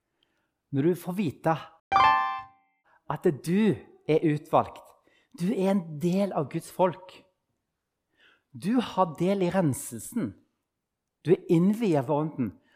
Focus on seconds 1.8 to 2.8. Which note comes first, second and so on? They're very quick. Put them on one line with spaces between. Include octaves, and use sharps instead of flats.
G5 D6 C6 A5